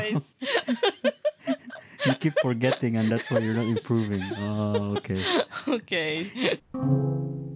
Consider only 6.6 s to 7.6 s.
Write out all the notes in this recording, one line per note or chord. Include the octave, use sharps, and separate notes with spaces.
C4
C#3
E3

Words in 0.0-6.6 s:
place. You keep forgetting and that's why you're not improving. Oh, okay. okay.